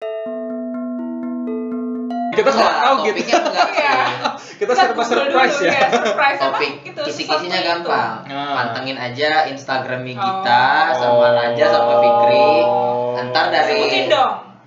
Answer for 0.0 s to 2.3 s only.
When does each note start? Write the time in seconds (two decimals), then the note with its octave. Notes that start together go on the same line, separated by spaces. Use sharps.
0.02 A4 E5
0.26 B3
0.50 B3
0.74 B3
0.99 E4
1.23 B3
1.47 A4
1.72 B3
1.95 B3
2.10 F5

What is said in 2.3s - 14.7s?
Kita nggak tahu gitu. topiknya enggak sih Iya. Kita serba surprise dulu, ya. surprise apa? topik Gitu, kisi-kisinya sesuatu itu. gampang Ah. pantengin aja instagramnya Gita Oh. sama Raja sama Fikri Oh. ntar dari Sebutin dong.